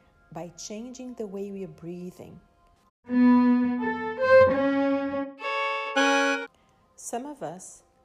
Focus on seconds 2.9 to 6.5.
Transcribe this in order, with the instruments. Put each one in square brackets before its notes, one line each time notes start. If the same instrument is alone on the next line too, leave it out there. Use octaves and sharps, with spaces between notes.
[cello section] B3
A4
C5
C#4
[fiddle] A4 C#5
[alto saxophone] C#4 [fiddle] A#4 [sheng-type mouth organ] G#5 F#6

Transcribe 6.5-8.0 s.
Some of us